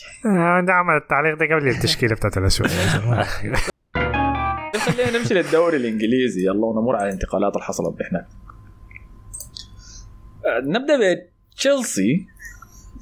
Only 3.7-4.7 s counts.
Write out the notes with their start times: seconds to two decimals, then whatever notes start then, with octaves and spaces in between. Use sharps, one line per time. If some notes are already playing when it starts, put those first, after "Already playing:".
3.95 D2 A#2 B4 F5
4.14 C#4 D#4 G#5
4.35 E4 G5 D6
4.58 D#4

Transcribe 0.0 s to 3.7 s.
آه، عمل التعليق ده قبل التشكيلة بتاعت الاسود طيب